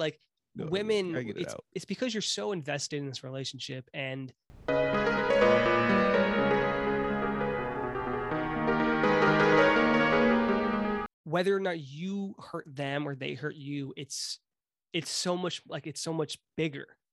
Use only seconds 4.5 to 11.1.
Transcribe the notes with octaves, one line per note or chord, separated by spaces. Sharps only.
C#3 B4 D#5
G#3 G#4
A#4
G#3 B4
C#5
A#2 B4 D#5
A#2
G3
G#3 A#4 C#5
C#3
G#4 B4
G#3
C#3 G#4
G#4
G#3
G4 A#4
C#3
G#4 B4
B2
G#4
B2
G4
B2
G#4
D#3
A#3
G4 A#4
D#3
G#3 G#4 B4
G4 A#4
D#3
G#4 B4
D#3
A#4 C#5
A#3 A#4 C#5
A#4 C#5
A#3
G#4 B4
A#3
G4 A#4
G#3 G4
G#3
G#4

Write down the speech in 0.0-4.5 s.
Like No, women, I it it's out. it's because you're so invested in this relationship, and